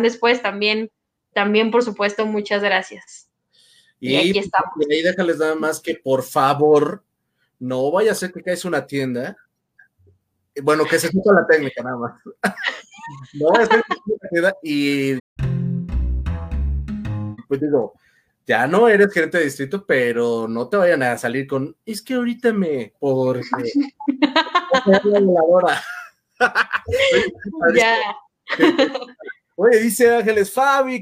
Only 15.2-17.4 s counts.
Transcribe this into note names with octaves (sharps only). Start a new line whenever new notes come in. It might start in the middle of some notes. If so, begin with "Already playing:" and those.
C3 F3
B1 F#2
E2
C#2 G2
G#3
G#2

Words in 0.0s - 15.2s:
después, también, también por supuesto, muchas gracias. Y, ahí estamos. Y ahí déjales nada más que por favor, no vaya a ser que caes una tienda. Bueno, que se escucha la técnica nada más. no vaya a ser que una tienda y